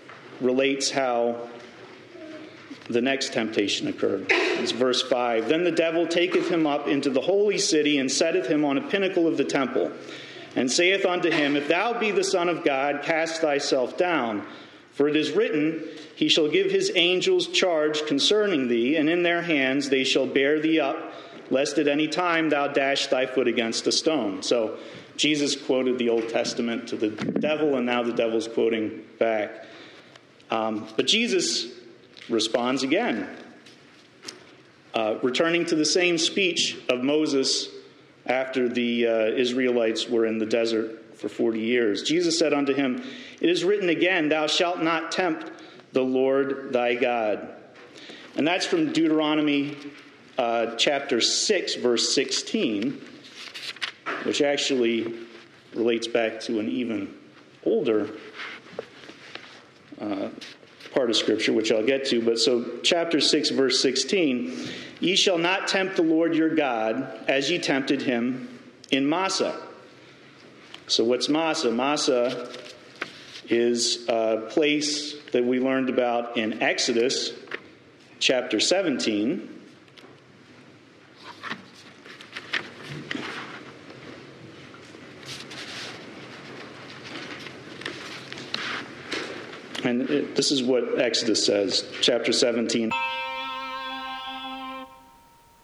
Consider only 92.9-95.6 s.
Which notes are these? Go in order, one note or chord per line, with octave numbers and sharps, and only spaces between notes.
C4 A#5 E6 E7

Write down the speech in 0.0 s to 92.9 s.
relates how the next temptation occurred. It's verse 5. Then the devil taketh him up into the holy city and setteth him on a pinnacle of the temple, and saith unto him, If thou be the Son of God, cast thyself down. For it is written, He shall give his angels charge concerning thee, and in their hands they shall bear thee up, lest at any time thou dash thy foot against a stone. So Jesus quoted the Old Testament to the devil, and now the devil's quoting back. Um, but Jesus responds again, uh, returning to the same speech of Moses after the uh, Israelites were in the desert for 40 years. Jesus said unto him, It is written again, Thou shalt not tempt the Lord thy God. And that's from Deuteronomy uh, chapter 6, verse 16, which actually relates back to an even older uh, part of Scripture, which I'll get to. But so, chapter 6, verse 16 Ye shall not tempt the Lord your God as ye tempted him in Massah. So, what's Massah? Massah is a place that we learned about in Exodus chapter 17. And it, this is what Exodus says, chapter 17.